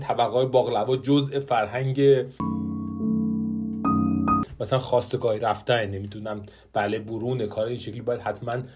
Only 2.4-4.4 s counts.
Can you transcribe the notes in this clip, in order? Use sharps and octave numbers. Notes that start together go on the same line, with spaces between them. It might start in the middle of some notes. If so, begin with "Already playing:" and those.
Already playing: F#2 D#3 A3 B5 C#6
F#2 D#3 A3
F#2 D#3 A3 D#6
D#6